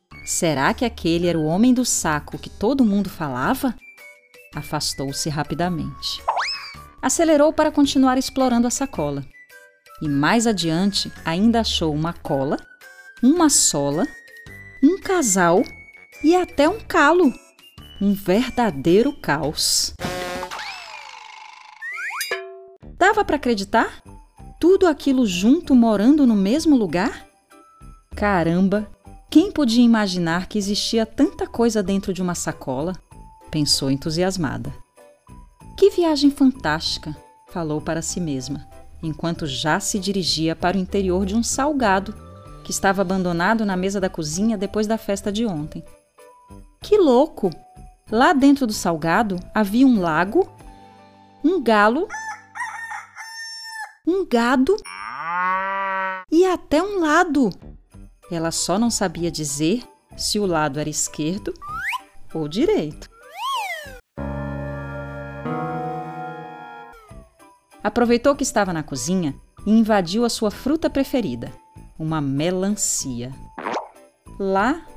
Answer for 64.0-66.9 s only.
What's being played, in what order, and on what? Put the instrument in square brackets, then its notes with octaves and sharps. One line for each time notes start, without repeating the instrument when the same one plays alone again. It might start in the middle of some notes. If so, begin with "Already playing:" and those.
[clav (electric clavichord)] C#2 [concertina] F4 A#4 G#5 [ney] D5
[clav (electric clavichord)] D#3 E3 [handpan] B3 [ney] F#5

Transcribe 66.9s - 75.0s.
Aproveitou que estava na cozinha e invadiu a sua fruta preferida, uma melancia. Lá,